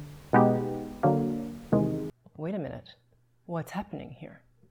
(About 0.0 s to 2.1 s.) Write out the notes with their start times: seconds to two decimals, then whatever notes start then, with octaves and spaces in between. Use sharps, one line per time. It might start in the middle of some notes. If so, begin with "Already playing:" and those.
Already playing: D3
0.33 B2 G#3 B3 D#4 G4
1.03 D3 F#3 A#3
1.72 E2 C3 D#3 G#3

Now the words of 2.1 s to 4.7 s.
wait a minute. What's happening here?